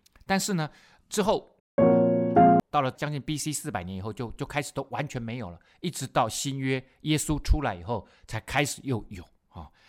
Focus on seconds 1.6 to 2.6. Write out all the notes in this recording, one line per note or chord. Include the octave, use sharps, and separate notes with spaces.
A#2 F3 C4 F#4 A#4 C#5
A#2 F3 G#3 C4 F5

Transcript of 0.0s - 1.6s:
但是呢，之后。